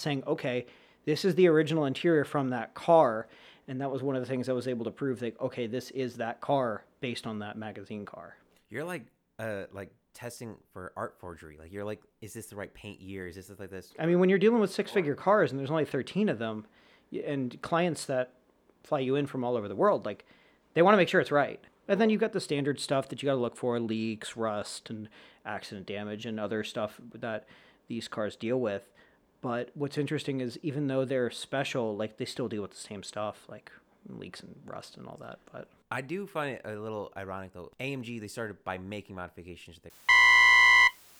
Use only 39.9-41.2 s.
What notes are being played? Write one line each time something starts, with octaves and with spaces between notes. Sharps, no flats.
B5 C6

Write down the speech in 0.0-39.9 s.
saying okay this is the original interior from that car and that was one of the things i was able to prove that okay this is that car based on that magazine car you're like uh like testing for art forgery. Like you're like, is this the right paint year? Is this like this? i mean when you're dealing with six figure cars and there's only 13 of them and clients that fly you in from all over the world like they want to make sure it's right and then you've got the standard stuff that you got to look for leaks rust and accident damage and other stuff that these cars deal with but what's interesting is even though they're special like they still deal with the same stuff like leaks and rust and all that but I do find it a little ironic though. AMG they started by making modifications to the